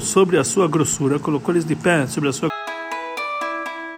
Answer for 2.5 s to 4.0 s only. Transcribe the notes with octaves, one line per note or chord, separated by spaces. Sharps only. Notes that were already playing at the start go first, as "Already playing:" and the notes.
Already playing: G#4 E5 G#5
E4
B4
D5
E4
E4